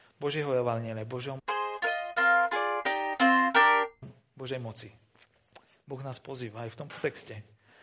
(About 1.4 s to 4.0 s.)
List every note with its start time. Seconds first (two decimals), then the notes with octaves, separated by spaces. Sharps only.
1.48 G#4 C5 D#5
1.82 F4 A#4
1.87 D#5
2.17 C4 F4 A#4 F5
2.51 F4 G#4 D5
2.85 D#4 G4 D5
3.20 C4 F4 C5
3.55 D4 G4 A#4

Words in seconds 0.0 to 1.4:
Božieho evangelia,